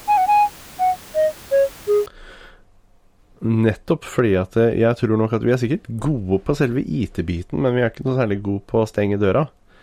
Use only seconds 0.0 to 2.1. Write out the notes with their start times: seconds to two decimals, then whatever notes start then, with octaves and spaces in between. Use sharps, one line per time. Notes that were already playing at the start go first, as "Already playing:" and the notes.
0.08 G#5
0.17 F#5
0.28 G#5
0.80 F#5
1.15 D#5
1.52 C#5
1.88 G#4